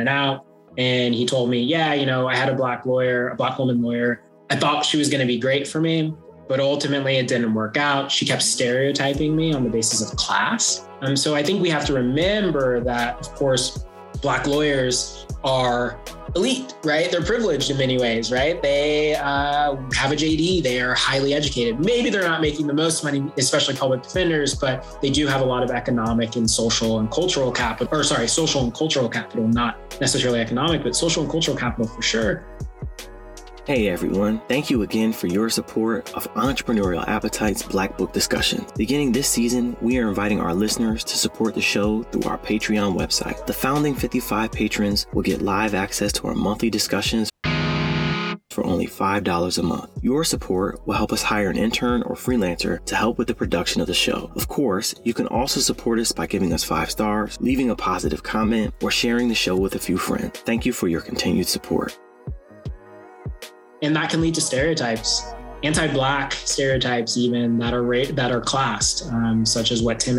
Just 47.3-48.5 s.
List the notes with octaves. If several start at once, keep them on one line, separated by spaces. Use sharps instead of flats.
D#3 F3 G#3 B3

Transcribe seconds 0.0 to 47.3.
and out. And he told me, yeah, you know, I had a black lawyer, a black woman lawyer. I thought she was going to be great for me but ultimately it didn't work out. She kept stereotyping me on the basis of class. Um, so I think we have to remember that, of course, Black lawyers are elite, right? They're privileged in many ways, right? They uh, have a JD, they are highly educated. Maybe they're not making the most money, especially public defenders, but they do have a lot of economic and social and cultural capital, or sorry, social and cultural capital, not necessarily economic, but social and cultural capital for sure. Hey everyone, thank you again for your support of Entrepreneurial Appetite's Black Book discussion. Beginning this season, we are inviting our listeners to support the show through our Patreon website. The founding 55 patrons will get live access to our monthly discussions